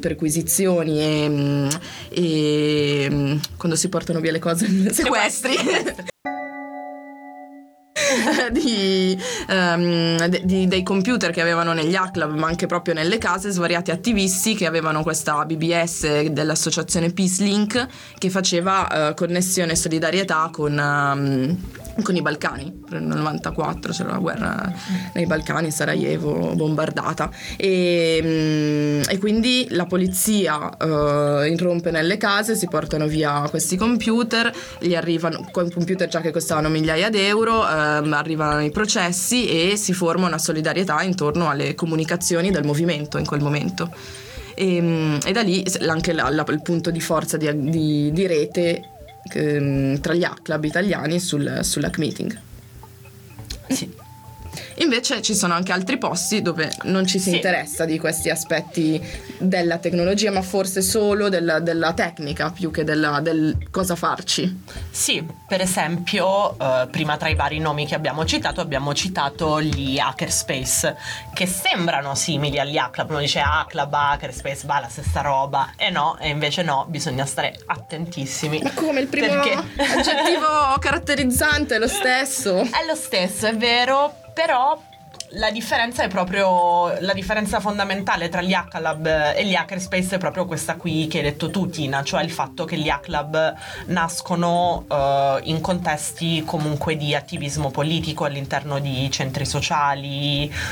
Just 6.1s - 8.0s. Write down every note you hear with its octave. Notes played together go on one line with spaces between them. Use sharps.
C#4 D5 F#5 G#5 B6